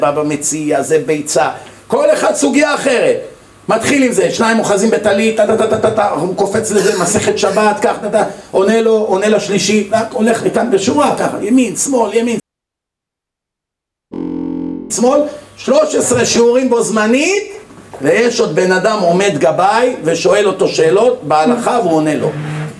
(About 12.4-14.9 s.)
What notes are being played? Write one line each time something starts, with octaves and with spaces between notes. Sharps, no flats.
F1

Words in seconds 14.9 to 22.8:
שמאל, 13 שיעורים בו זמנית, ויש עוד בן אדם עומד גבאי ושואל אותו שאלות בהלכה והוא עונה לו.